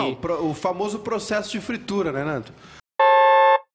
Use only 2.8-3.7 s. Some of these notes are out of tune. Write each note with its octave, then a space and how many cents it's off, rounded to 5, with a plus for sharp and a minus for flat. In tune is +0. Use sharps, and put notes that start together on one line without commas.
C#5 -45 A5 +0